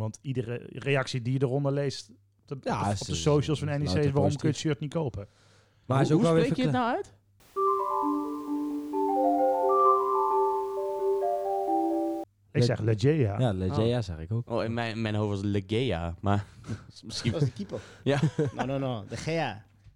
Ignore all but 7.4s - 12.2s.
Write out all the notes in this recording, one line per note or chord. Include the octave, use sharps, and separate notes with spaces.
G4 D6
C6
D5 B5
A5
D4
A4
D4
D4
G4 A5
G5
C5
F5
C5 G5
A5
G4
D6
D6
G4 C6
B5
G4
A5
G4 A5
G4
D5
G4
D5 F5
D5 G5
E4 G5
D5